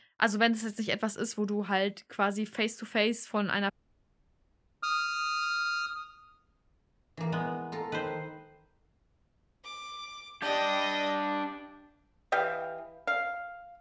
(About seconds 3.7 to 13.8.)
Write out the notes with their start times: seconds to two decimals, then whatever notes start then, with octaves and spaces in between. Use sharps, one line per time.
4.83 D#6 F6
7.17 E3 A#3
7.32 G#3 B3
7.72 F4 A4 A#4
7.92 D#3 B4 C5
9.64 D6
10.42 D4 G4 D#5 G5
12.32 E3 G4 D#5 F5
13.07 F5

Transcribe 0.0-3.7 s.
Also wenn es jetzt nicht etwas ist, wo du halt quasi face-to-face -face von einer